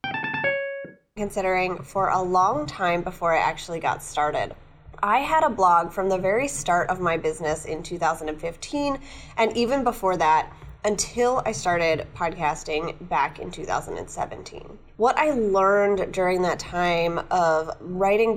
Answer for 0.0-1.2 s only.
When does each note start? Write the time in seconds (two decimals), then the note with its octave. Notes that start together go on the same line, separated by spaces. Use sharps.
0.04 G5
0.14 A5
0.24 A5
0.34 A5
0.44 C#5